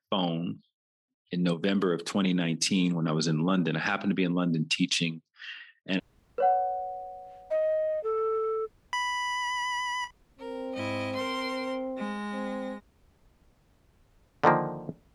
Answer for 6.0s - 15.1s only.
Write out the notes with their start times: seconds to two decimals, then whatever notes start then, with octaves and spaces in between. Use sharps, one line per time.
6.38 B4 C#5 F#5
7.50 D#5
8.04 A4
8.93 B5
10.39 C4 A#4
10.75 G#2 E4 D#5
11.15 A#4 C5 C6
11.98 G#3 A#6
12.33 C4
14.44 D3 D#3 F3 A#3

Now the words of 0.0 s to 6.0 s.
phone in November of 2019 when I was in London. I happened to be in London teaching, and